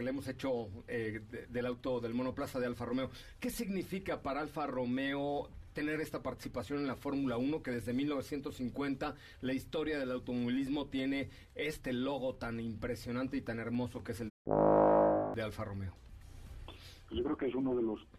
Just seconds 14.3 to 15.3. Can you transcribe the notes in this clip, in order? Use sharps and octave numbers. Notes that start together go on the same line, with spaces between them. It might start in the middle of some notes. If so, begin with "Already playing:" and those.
G#1